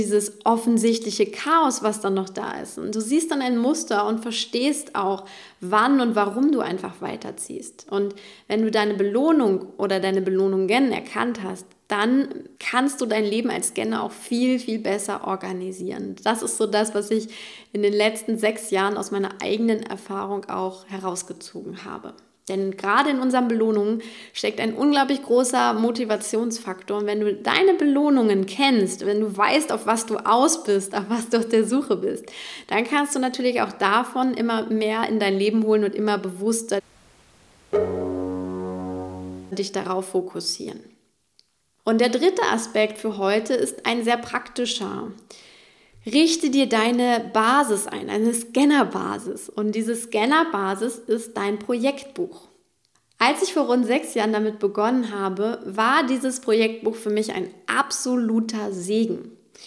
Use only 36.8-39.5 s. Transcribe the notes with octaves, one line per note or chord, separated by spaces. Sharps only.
F#2 G#4 A4 D#5